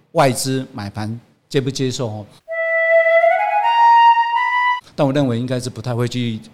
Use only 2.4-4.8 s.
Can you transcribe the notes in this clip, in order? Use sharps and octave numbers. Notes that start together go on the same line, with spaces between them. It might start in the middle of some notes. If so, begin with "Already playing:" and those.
E5
F5
F#5
G#5
G#5
A#5
B5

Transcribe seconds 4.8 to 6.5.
但我认为应该是不太会去